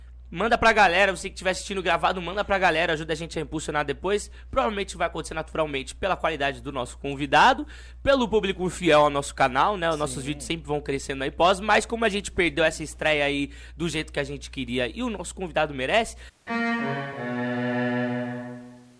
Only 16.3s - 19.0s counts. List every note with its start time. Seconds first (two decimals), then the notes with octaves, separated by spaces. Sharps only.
16.48 A#3
16.82 C#3
17.15 B2